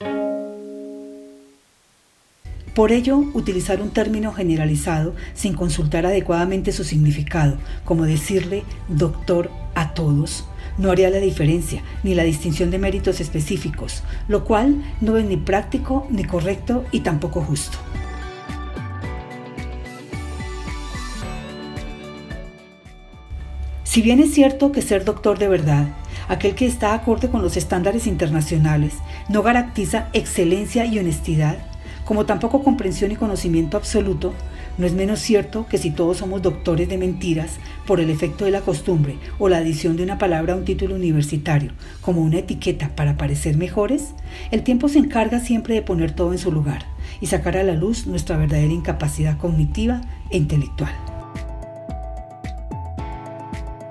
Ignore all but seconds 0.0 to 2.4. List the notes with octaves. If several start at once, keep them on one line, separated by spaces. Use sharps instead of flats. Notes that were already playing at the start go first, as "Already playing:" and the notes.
G#3 C#4